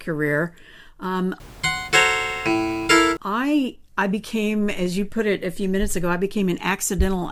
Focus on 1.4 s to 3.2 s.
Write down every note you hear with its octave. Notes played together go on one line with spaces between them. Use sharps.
F#5 C6
F#4 A4 C5 C#5 A#5
A2
E4 A4 A#4 F5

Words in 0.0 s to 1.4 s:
career, um,